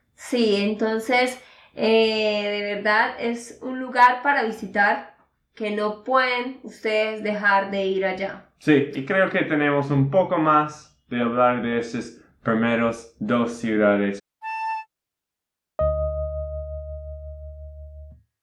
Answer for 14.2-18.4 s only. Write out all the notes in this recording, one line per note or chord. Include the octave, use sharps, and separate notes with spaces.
A5
D2 D#5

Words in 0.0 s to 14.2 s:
Sí, entonces, eh, de verdad es un lugar para visitar que no pueden ustedes dejar de ir allá. Sí, y creo que tenemos un poco más de hablar de esas primeros dos ciudades